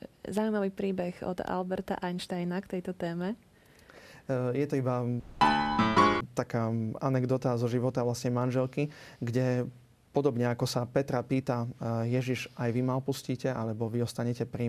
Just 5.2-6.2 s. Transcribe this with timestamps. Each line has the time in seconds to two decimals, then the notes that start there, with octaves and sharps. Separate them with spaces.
5.41 D2 A5 B5
5.79 A2
5.97 G2 F3 G#3 B5 C#6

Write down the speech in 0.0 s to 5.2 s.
zaujímavý príbeh od Alberta Einsteina k tejto téme. E, je to iba